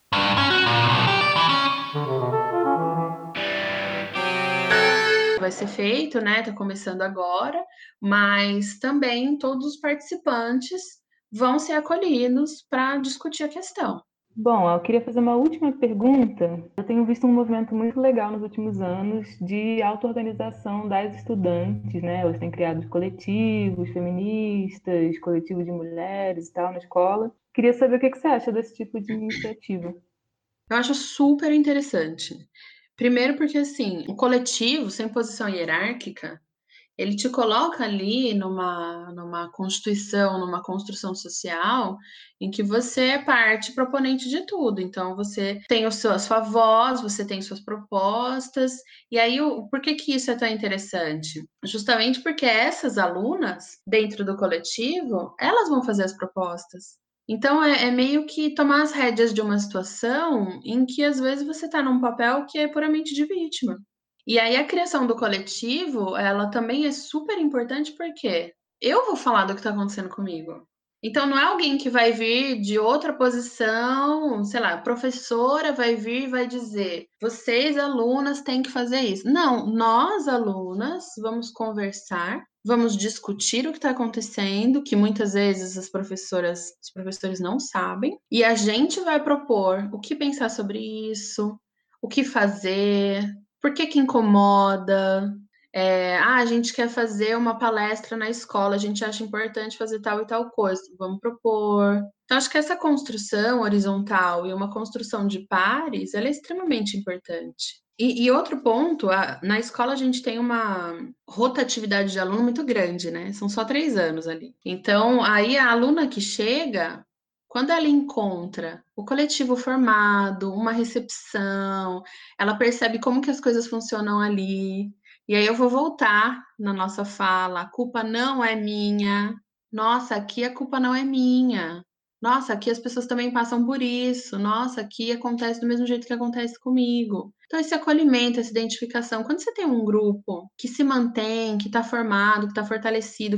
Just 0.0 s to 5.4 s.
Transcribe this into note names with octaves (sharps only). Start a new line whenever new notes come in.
G2
C#4
F#4
A#2
B1
G4
D5
E3
C#4
D3
C3
B2
A4
F4
C#4
E3
E3
E3 G3
F#3 C4 G4 G5
A4 F#6 G#6 A#6